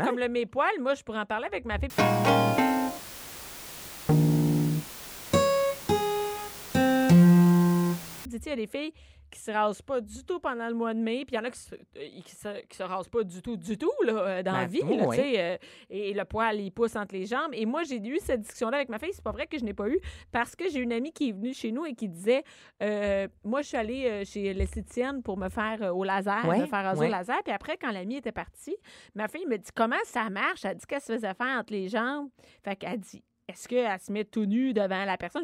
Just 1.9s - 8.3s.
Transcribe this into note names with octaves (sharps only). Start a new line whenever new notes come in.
A#2 G3 G#3 D#4 F4 F#4
D#3 C#4 F4
C4 A4
A#1 D#3
C#5
G#4
C4
F3